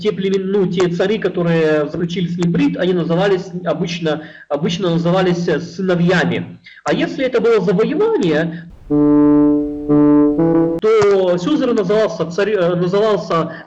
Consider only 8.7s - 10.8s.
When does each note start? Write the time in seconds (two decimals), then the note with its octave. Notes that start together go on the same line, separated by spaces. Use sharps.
8.91 D3
9.89 D3
10.38 E3
10.54 E3